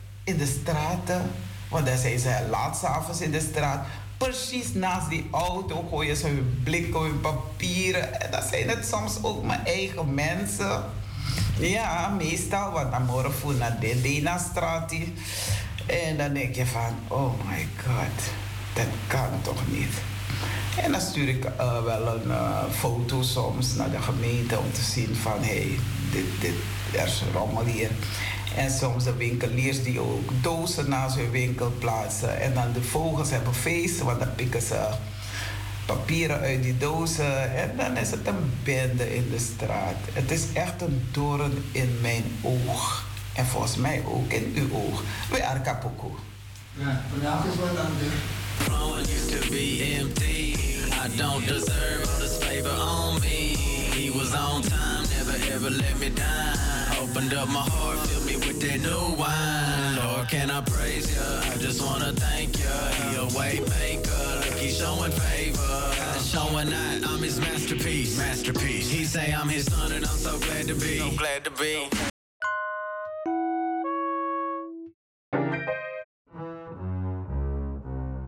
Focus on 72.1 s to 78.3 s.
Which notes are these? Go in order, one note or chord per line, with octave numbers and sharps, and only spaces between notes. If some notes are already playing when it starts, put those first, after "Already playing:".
D#5 C6 F#6
E4 F#5
C#5
C#3 E3 D4 E4 G4 A#4
E5 G6 A#6 D7
C5 D#5
E3
F#2
C#2
C2